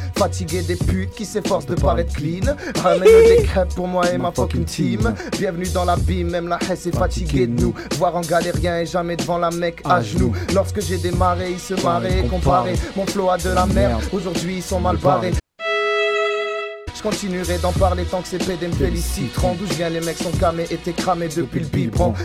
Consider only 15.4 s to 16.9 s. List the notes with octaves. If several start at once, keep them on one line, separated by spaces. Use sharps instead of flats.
G#4 E5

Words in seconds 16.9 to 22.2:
Je continuerai d'en parler tant que ces PD me féliciteront. D'où je viens, les mecs sont camés et t'es cramé depuis le biberon.